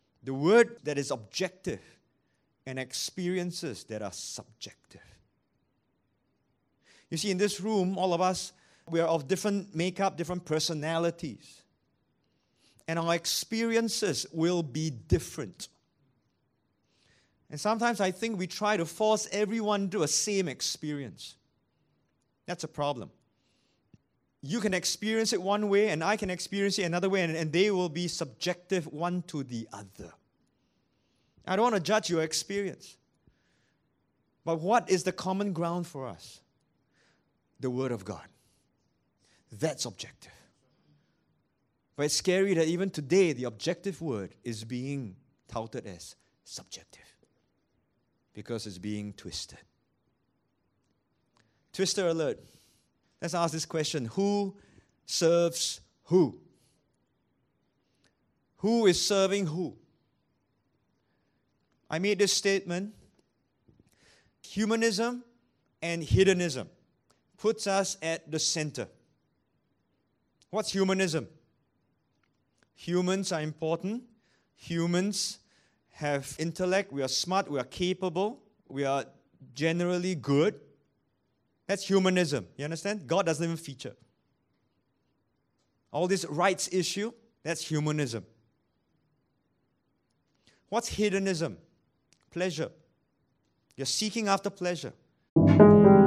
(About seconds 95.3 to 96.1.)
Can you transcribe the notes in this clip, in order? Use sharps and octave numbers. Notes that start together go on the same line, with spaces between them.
G#1 G2 E3
G#3
G3